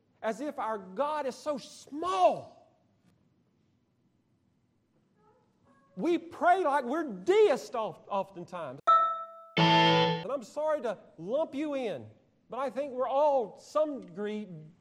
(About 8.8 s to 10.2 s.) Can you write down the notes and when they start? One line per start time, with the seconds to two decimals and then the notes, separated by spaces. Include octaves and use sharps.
8.87 E5 E6
9.58 E3 A4 C#5 A5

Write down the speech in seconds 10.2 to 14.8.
And I'm sorry to lump you in, but I think we're all, some degree,